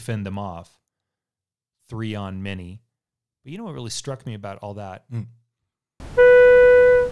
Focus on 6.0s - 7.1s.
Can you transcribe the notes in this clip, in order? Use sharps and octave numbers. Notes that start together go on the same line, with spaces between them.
B4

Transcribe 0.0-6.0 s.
fend them off, three on many. But you know what really struck me about all that? Mm.